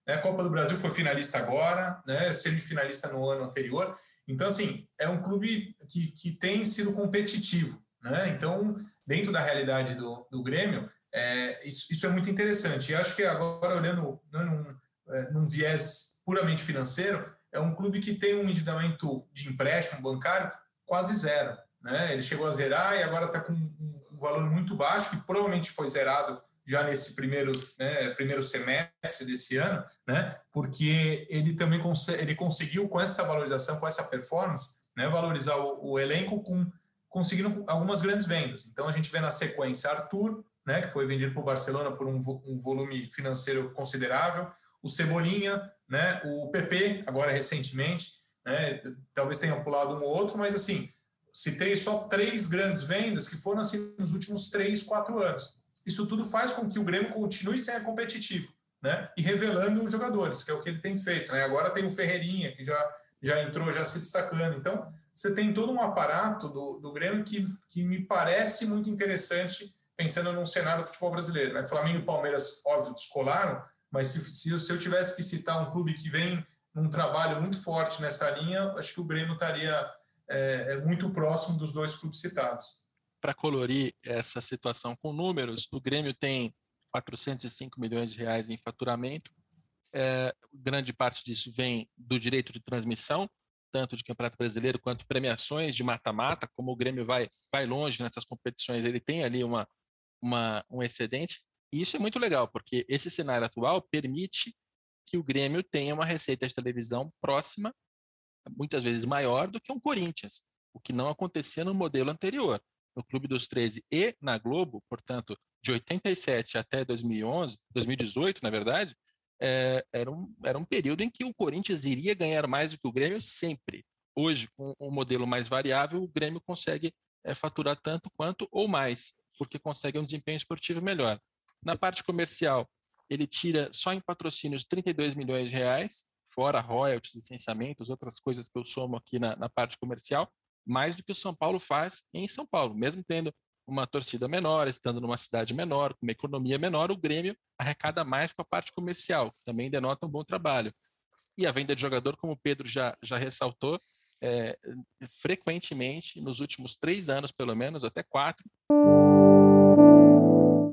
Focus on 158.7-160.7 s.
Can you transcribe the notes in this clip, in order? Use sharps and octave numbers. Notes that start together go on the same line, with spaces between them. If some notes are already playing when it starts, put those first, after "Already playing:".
Already playing: D4
G2 D3 G3
A2 E3 B3 D4
D4